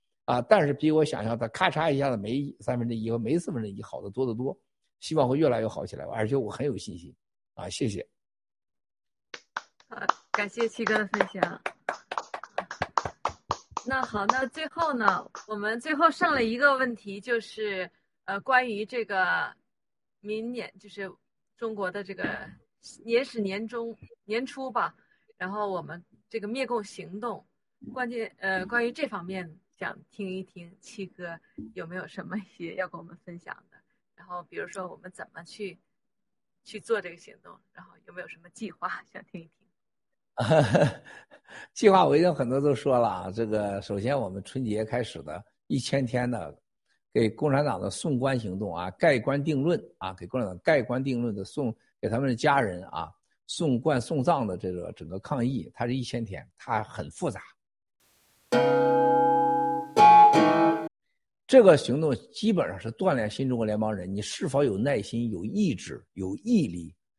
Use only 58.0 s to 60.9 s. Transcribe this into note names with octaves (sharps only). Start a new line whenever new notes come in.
C#3 B3 D#4
F3 A3 G#4 A4
D#3 E3 G#3 A3 D#4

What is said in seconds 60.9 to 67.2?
这个行动基本上是锻炼新中国联邦人，你是否有耐心、有意志、有毅力、